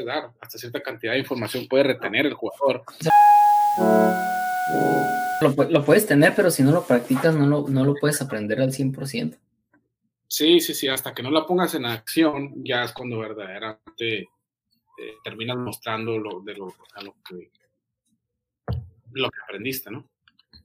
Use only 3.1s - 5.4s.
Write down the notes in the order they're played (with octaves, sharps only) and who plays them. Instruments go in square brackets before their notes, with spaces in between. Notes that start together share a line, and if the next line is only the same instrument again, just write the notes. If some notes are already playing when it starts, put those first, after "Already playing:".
Already playing: [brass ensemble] G#5
A2 F#3 A3 E4 F#5
D#2 C#3 E3 G#3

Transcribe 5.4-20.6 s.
lo, puedes tener, pero si no lo practicas, no lo, no lo puedes aprender al 100%. Sí, sí, sí, hasta que no la pongas en acción, ya es cuando verdaderamente eh, terminas mostrando lo, de lo, que, lo que aprendiste, ¿no?